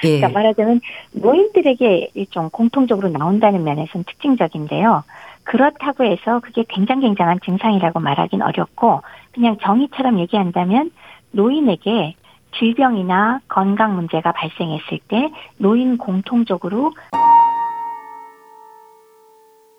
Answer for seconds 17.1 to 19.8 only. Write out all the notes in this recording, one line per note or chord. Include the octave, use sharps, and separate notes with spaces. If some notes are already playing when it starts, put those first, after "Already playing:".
A4 A#5 D6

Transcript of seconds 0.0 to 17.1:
예. 그러니까 말하자면 노인들에게 좀 공통적으로 나온다는 면에서는 특징적인데요. 그렇다고 해서 그게 굉장히 굉장한 증상이라고 말하긴 어렵고 그냥 정의처럼 얘기한다면 노인에게 질병이나 건강 문제가 발생했을 때 노인 공통적으로